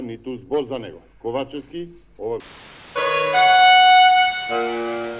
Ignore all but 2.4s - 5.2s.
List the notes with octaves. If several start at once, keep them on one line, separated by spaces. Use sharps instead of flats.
D#3 B4 C#5
F#5
A#2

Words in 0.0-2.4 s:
ниту збор за него. Ковачевски ова